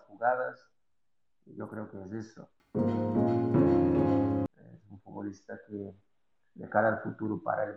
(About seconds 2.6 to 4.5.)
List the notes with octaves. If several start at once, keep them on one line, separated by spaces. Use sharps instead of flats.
G#2 F3 A#3
A#2 G#3 C#4 F4
F2 D#3 C#4 F4
G#2 F3 C#4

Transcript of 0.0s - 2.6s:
jugadas. Yo creo que es eso.